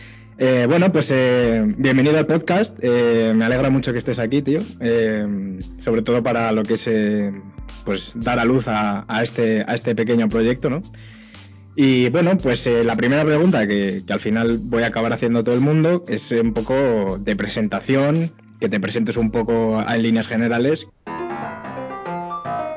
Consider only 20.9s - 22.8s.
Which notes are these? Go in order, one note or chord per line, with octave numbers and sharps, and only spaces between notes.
E2
F4
D2
A1
C2
C4
G4
F3
D6
A#1
D#4